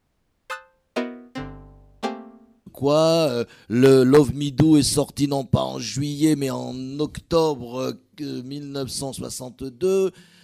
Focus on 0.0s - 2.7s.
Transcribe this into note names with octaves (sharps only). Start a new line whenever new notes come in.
C5 A5 D#6 E6 F#6 A6
B3 E4 F#4 A#4 C5 D#5
G1 D3 C4
A3 A#3 C4 G4 C5 G#5